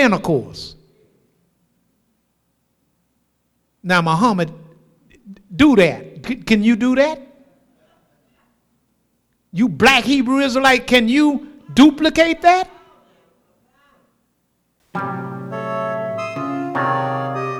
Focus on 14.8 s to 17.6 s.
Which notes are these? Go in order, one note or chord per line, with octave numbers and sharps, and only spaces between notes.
A2 C3 F#3 G3
A4 C#5 E5
C6 D#6 E6
C#3 F4 F5
C3 D#3 F#3 G#4 C#5 D5 A5
G4 D#5 D#6